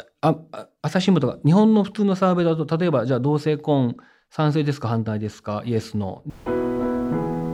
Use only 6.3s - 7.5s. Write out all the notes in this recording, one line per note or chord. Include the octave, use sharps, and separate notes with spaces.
B2 B3 E4 B4
B2 B3 E4 B4
E3 B3 G#4